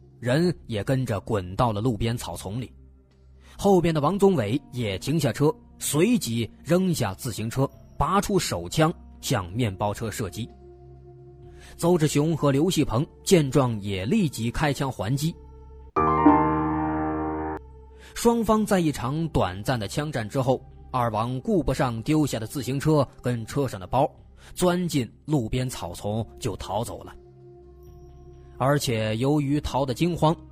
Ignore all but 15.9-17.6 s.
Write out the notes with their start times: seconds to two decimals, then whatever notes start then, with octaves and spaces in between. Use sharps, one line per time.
15.96 D#2 D6
16.07 C6
16.18 A#5
16.26 D#3 A5 C6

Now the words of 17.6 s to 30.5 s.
双方在一场短暂的枪战之后，二王顾不上丢下的自行车跟车上的包，钻进路边草丛就逃走了。而且由于逃得惊慌，